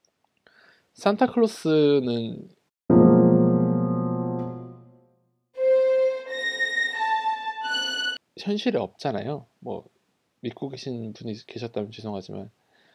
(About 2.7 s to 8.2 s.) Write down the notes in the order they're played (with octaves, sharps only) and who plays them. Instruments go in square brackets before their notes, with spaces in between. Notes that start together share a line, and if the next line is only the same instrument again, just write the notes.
[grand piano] B2 F3 F#3 G#3 A#3
[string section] C5
A#6
A5
F#6